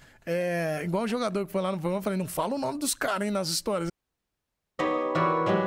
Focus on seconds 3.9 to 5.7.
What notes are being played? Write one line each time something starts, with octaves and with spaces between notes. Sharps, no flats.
B3 D#4 G4 C#5 D#5
E3 F#4 A#4 B4 C#5 D5
F#3 G#3 F#4 G4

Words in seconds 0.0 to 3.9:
É, igual o jogador que foi lá no programa, eu falei, não fala o nome dos caras, hein, nas histórias.